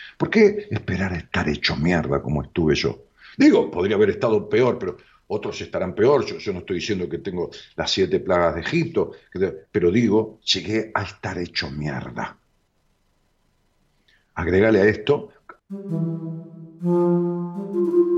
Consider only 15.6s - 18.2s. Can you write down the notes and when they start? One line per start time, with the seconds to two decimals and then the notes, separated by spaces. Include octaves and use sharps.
15.70 G3
15.89 E3
16.81 F3
17.55 G3
17.73 F4
17.85 E4
17.91 F4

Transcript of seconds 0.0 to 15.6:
¿Por qué esperar a estar hecho mierda como estuve yo? Digo, podría haber estado peor, pero otros estarán peor, yo, yo, no estoy diciendo que tengo las siete plagas de Egipto, pero digo, llegué a estar hecho mierda Agregale a esto,